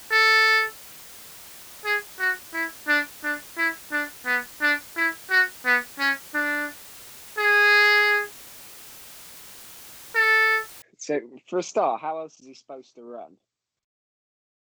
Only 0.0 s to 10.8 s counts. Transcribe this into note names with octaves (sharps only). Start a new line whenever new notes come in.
A4
G#4
F#4
E4
D4
D4
E4
D4
B3
D4
E4
F#4
B3
C#4
D4
G#4
A4